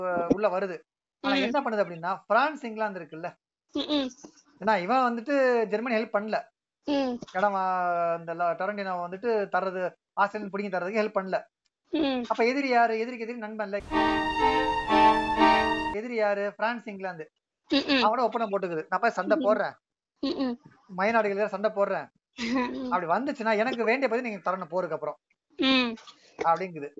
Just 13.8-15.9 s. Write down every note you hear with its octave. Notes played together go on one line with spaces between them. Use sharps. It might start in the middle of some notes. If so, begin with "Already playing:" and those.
A3 D#4 G4 A#5
C4 D#4 A4
A3 D#4 G4 A5
A3 D#4 G4 A#5